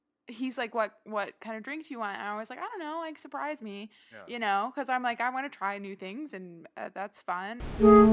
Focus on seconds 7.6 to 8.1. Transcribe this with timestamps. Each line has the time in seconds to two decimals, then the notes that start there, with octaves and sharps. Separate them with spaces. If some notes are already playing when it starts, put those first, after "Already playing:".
7.80 A3 G#4